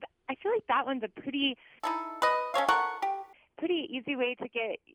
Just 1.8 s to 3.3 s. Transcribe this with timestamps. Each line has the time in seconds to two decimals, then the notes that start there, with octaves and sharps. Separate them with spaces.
1.83 D#4 E4 A4
2.22 B4 D#5
2.54 C#4 A4 C#5 F5
2.68 A4 A#4 F#5 C#6
3.02 G4